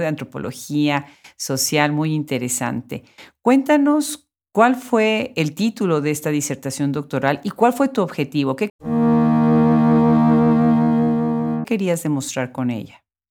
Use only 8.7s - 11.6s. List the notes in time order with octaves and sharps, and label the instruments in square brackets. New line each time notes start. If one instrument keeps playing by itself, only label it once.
[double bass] D#3 A#3